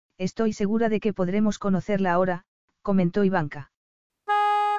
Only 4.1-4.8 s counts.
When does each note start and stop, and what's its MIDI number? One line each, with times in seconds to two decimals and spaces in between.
4.28 4.76 68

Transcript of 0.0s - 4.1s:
estoy segura de que podremos conocerla ahora, comentó Ivanka.